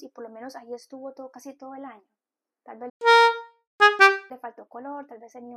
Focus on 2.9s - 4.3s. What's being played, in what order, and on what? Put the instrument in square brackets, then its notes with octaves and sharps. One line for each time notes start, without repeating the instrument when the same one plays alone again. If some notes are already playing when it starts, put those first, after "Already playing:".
[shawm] A#4
G#4
G4